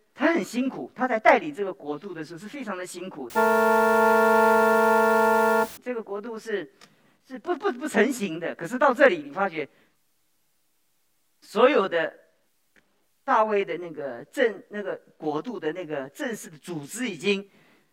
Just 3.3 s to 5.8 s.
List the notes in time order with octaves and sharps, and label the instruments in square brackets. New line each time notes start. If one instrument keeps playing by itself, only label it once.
[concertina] A3 A#4 A5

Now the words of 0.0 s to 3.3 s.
他很辛苦，他在带领这个国度的时候是非常的辛苦。